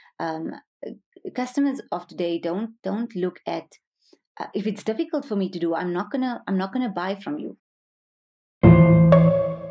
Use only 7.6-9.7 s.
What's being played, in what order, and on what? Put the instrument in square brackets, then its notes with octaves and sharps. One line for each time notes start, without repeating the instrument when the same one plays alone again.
[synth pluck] D#2 A2 F3 [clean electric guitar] E3 C5
[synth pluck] C#5